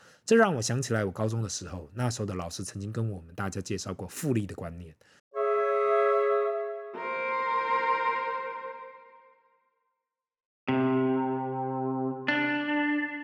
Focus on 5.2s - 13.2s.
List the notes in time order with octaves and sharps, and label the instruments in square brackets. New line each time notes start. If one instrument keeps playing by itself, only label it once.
[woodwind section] G#4 C#5 E5
[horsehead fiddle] A#4 C5
[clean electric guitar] C3
D4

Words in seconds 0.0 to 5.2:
这让我想起来，我高中的时候，那时候的老师曾经跟我们大家介绍过复利的观念。